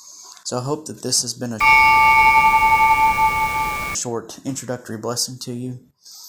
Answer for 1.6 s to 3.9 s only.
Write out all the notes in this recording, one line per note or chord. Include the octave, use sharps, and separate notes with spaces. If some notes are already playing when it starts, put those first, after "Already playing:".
A5 D6 C#7 D7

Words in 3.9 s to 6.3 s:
short introductory blessing to you.